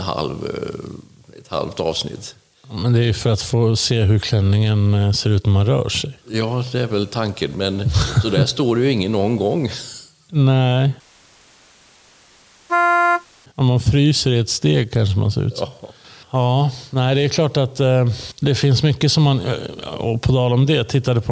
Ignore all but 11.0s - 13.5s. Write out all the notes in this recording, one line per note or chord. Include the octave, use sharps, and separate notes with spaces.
F4